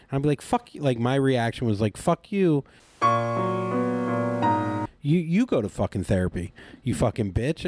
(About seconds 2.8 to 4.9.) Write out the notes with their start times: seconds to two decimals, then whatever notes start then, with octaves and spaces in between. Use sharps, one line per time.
3.02 A#2 C#6
3.37 F#3
3.71 B3
4.07 A#2
4.42 G#2 A#5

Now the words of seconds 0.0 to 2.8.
I'd be like, fuck you. Like my reaction was like, fuck you.